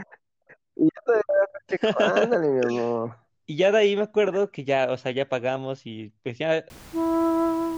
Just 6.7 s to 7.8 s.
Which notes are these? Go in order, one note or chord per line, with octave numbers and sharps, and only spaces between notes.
E4